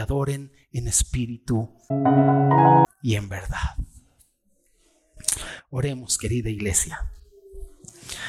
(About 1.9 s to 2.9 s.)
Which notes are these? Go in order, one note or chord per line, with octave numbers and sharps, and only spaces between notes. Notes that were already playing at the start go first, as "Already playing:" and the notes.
Already playing: C#3 E5
C#3 F#5
E5
F#5
E3 A#5
G#5
F#5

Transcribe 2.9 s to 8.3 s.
y en verdad. Oremos, querida iglesia.